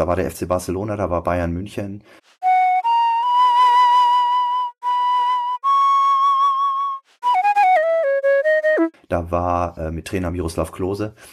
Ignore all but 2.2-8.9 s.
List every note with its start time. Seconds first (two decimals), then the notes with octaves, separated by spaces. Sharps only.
2.43 F#5
2.84 A#5
3.23 B5
4.84 B5
5.63 C#6
7.24 B5
7.35 F#5
7.43 G#5
7.55 G#5
7.63 F#5
7.76 D#5
7.83 E5
8.04 C#5
8.23 C#5
8.44 D#5
8.63 D#5
8.78 E4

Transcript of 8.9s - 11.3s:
da war äh, mit Trainer Miroslav Klose,